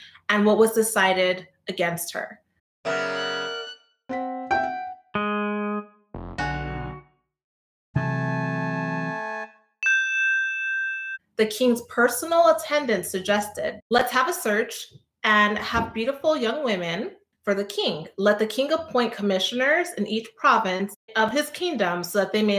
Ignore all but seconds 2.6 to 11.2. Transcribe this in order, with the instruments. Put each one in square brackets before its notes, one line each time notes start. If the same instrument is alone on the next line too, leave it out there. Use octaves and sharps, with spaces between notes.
[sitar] C#3 F#3 B3 [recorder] A#4 [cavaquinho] D5 E5 F#5
[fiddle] F#6
[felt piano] C4 F#5 B6
[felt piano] E5 F#5 [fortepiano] G5
[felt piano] F#5
[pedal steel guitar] G#3
[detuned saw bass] F1
[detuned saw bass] B1 [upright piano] D3 G#5 [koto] F#4
[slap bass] C3 E3 F#3 [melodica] A3 G#5 A5
[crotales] G6 E7